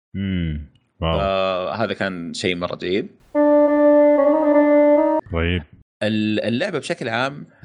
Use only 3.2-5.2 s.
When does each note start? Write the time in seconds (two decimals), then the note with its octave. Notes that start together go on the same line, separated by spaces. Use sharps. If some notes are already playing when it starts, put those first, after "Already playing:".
3.35 D4
3.68 D4
4.18 C#4
4.25 D4
4.33 D#4
4.43 D4
4.54 D4
4.97 D#4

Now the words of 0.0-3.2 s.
امم wow. آه هذا كان شيء مرة جيد.